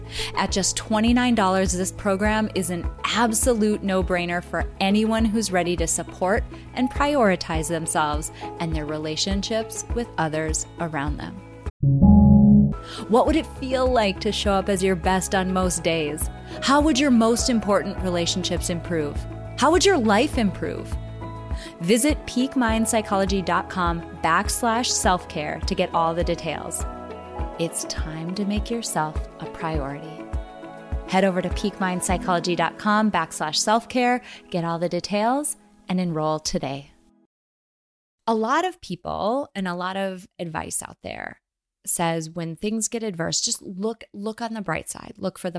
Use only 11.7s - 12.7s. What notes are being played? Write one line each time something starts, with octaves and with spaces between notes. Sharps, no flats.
C#3
D#2 F#3 G#3
C#3
D2